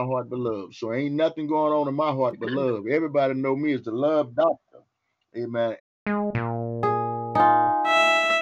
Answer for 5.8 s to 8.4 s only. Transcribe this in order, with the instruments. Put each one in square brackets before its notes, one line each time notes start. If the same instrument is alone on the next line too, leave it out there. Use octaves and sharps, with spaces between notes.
[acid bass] G#3
A#2
[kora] G#4
[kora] D#4 F4 [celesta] G#5
[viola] E5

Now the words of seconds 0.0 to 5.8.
heart but love. So ain't nothing going on in my heart but love. Everybody know me as the love doctor. Amen.